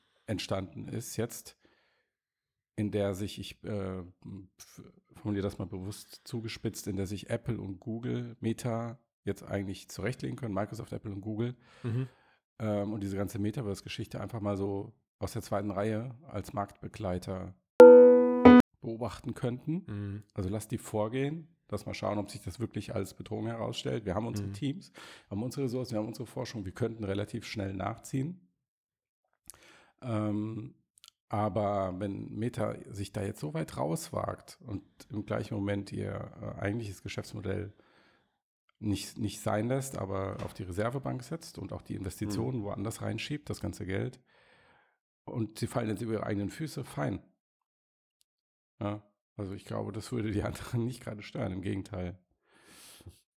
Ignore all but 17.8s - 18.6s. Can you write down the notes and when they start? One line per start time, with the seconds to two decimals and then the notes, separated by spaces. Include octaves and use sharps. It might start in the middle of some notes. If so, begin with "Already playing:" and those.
Already playing: B3 E4 B4 A5
18.45 B3